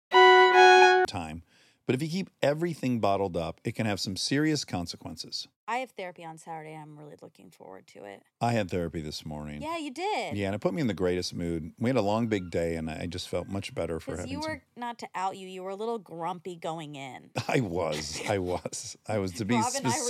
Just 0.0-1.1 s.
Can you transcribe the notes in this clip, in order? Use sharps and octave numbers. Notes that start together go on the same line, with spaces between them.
F#4 B5
F#4 G#5